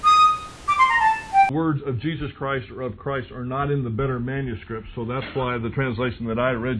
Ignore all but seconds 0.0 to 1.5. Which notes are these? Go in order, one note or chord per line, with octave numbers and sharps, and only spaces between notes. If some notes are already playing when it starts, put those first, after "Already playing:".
D#6
D6
C6
A#5
A5
G5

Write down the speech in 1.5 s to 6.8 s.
words of Jesus Christ or of Christ are not in the better manuscript, so that's why the translation that I read